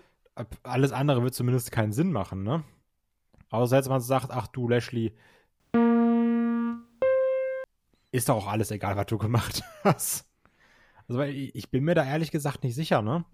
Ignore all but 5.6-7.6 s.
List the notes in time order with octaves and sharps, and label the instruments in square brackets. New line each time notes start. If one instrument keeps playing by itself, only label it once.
[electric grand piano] A#3
C5